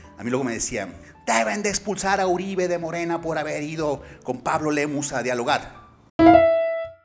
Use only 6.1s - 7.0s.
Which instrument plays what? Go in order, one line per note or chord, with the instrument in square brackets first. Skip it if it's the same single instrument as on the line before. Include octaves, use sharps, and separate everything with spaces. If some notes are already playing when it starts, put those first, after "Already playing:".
[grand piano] E4
F5
E5